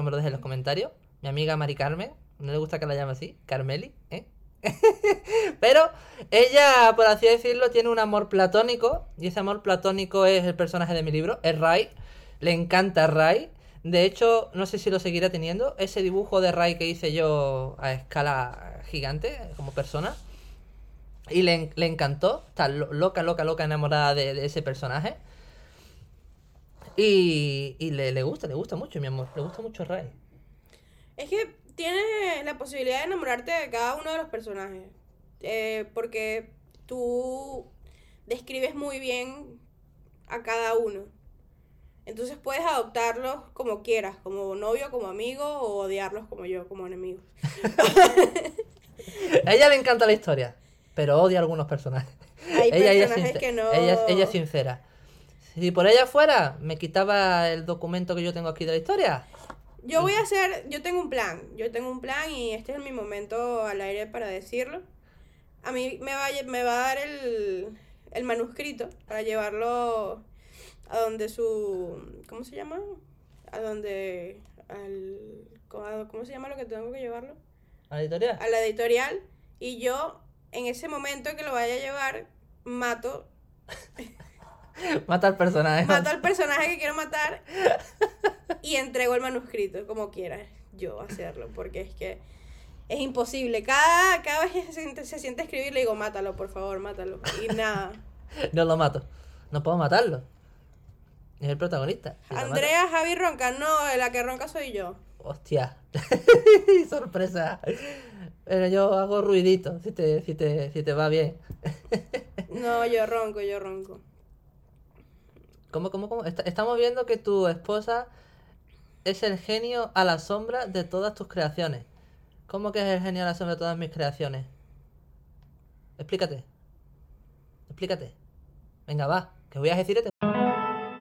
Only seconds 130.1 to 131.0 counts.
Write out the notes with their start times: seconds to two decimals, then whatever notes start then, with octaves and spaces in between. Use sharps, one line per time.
130.23 G#3
130.34 B3
130.46 A4